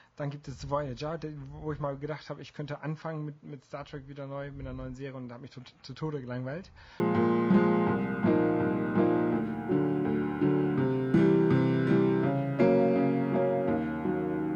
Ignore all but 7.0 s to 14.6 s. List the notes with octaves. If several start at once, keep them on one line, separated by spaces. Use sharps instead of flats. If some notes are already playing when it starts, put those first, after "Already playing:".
Already playing: A#2 F3 G#3
A#2
F3 G#3
C2
A#2 F3 A#3 D#4
C2
A#2 F3 A#3 D#4
D2
D3 F#3
D2
D3 F#3
C3
E3 G3
C3
E3 G3
C#3
F#3 A#3 C#4
C#3
F#3 A#3 C#4
D#2
D#3 F#3